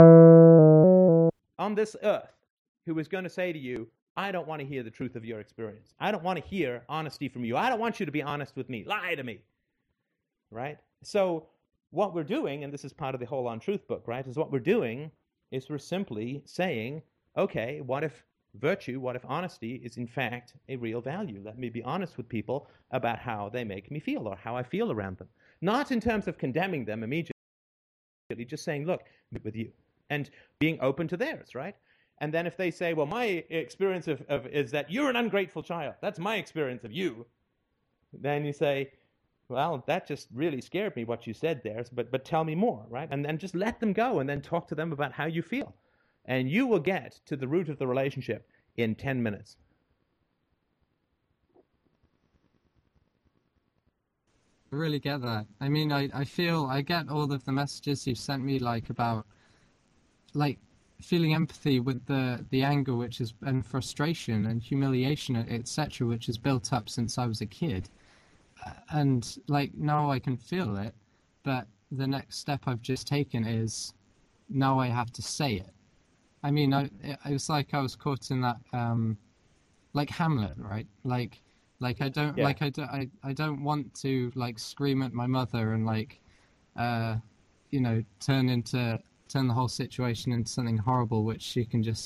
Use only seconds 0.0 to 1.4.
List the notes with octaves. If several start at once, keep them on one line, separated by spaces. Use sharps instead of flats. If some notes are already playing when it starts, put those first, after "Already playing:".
Already playing: E3
D#3
F#3
E3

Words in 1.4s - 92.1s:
on this earth who is going to say to you, I don't want to hear the truth of your experience. I don't want to hear honesty from you. I don't want you to be honest with me. Lie to me. Right? So, what we're doing, and this is part of the whole On Truth book, right, is what we're doing is we're simply saying, okay, what if virtue, what if honesty is in fact a real value? Let me be honest with people about how they make me feel or how I feel around them. Not in terms of condemning them immediately just saying, look, with you, and being open to theirs, right? And then if they say, well, my experience of, of is that you're an ungrateful child, that's my experience of you, then you say, well, that just really scared me what you said there, but, but tell me more, right? And then just let them go and then talk to them about how you feel. And you will get to the root of the relationship in 10 minutes. Really get that. I mean, I, I feel I get all of the messages you've sent me, like about, like feeling empathy with the the anger, which is and frustration and humiliation, etc., which is built up since I was a kid, and like now I can feel it, but the next step I've just taken is now I have to say it. I mean, I, it, it was like I was caught in that, um, like Hamlet, right? Like like I don't yeah. like I don't I, I don't want to like scream at my mother and like uh you know turn into turn the whole situation into something horrible which she can just